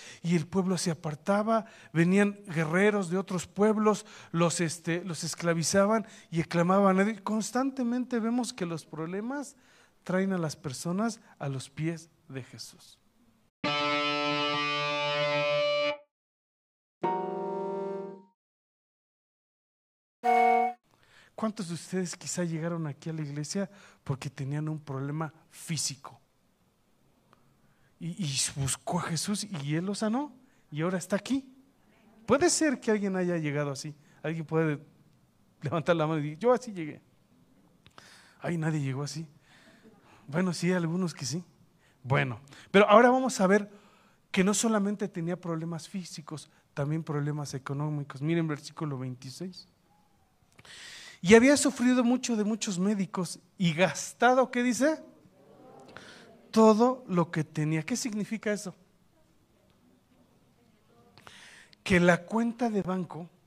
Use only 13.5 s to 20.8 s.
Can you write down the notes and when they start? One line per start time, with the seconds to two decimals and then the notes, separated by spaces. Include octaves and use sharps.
13.65 D4 A4
17.04 F3 G3 A#3 F#4 A#5
20.25 A#3 F#5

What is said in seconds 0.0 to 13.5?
y el pueblo se apartaba, venían guerreros de otros pueblos, los, este, los esclavizaban y exclamaban. Constantemente vemos que los problemas traen a las personas a los pies de Jesús.